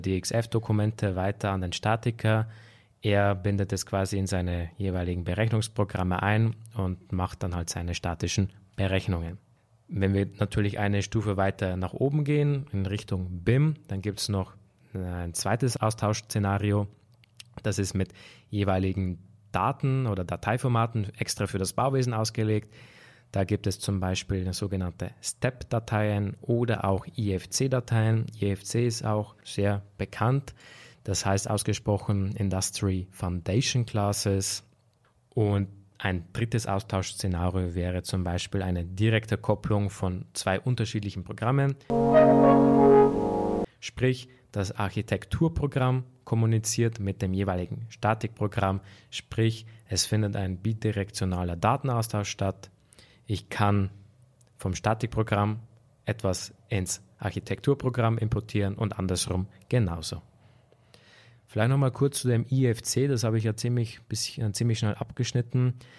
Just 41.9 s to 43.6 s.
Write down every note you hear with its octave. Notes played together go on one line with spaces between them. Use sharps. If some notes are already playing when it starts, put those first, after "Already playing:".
Already playing: C#3 A#3
D#5
C#5
G#4
G#2 F#3 A#3